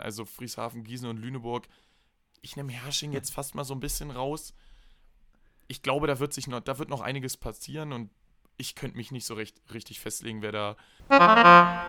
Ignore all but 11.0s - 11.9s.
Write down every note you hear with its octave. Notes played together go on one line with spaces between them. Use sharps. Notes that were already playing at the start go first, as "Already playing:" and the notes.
C#4
F3
A3
A#3
F3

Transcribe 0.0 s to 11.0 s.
Also Frieshafen, Gießen und Lüneburg. Ich nehme Hersching jetzt fast mal so ein bisschen raus. Ich glaube, da wird sich noch, da wird noch einiges passieren und ich könnte mich nicht so recht, richtig festlegen, wer da,